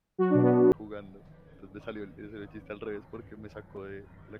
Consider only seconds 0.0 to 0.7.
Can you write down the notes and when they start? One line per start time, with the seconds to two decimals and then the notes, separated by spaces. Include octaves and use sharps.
0.18 F#3 F#4
0.30 B2 D4
0.42 B3
0.50 B2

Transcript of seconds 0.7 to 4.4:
jugando. Entonces me salió, el, me salió el chiste al revés porque me sacó de la